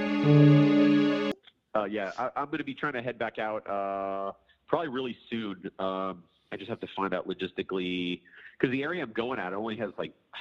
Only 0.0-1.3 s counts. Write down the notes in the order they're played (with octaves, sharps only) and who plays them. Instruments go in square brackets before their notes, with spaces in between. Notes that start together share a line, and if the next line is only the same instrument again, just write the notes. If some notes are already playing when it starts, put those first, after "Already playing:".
Already playing: [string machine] G#3 D4 G#4 C#5
[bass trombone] D3